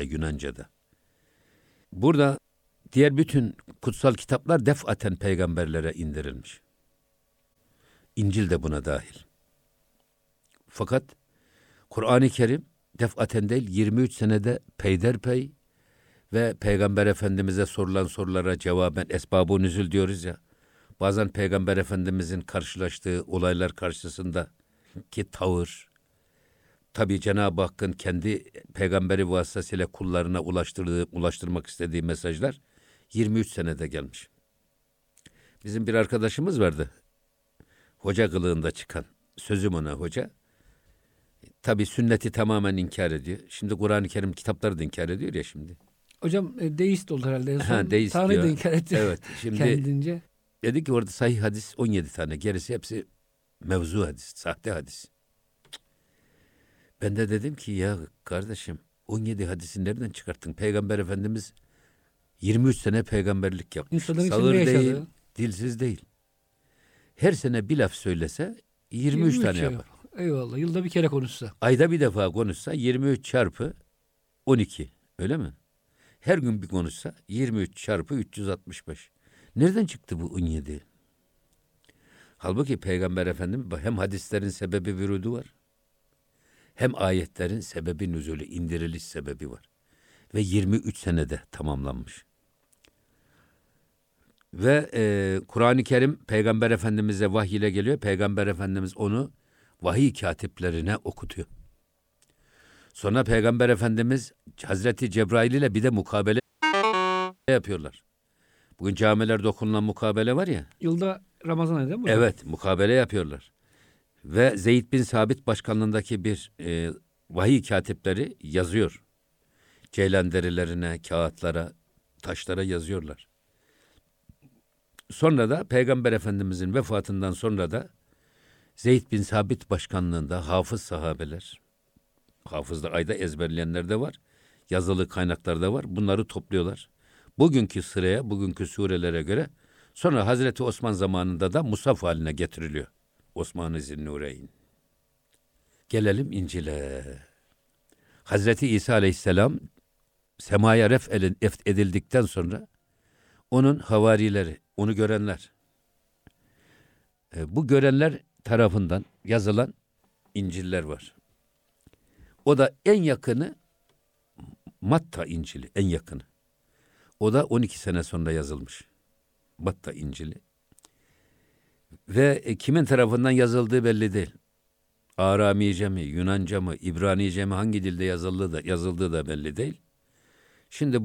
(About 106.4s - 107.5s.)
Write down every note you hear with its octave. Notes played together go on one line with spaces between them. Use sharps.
D#4
G3
A3
F#3